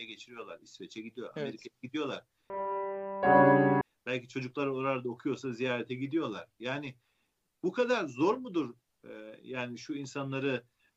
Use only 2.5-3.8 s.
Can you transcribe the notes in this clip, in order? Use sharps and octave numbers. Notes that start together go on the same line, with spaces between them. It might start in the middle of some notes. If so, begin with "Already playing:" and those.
Already playing: G3
C#3 G3 D4 F#4 C#5